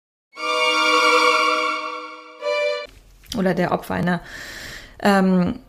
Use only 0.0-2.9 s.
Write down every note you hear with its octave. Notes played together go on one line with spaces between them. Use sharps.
D#4 B4 C#6 D6 F6 C#7
B4 D5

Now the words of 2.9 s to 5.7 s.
oder der Opfer einer ähm,